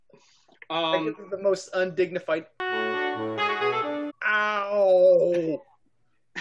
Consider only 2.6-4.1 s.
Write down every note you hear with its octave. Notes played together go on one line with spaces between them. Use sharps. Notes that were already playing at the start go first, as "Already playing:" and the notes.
Already playing: F#4
A2
D4
A2
G#3 G#4
F#4
B2 G#4
A4
D4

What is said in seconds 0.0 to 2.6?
I um give him the most undignified.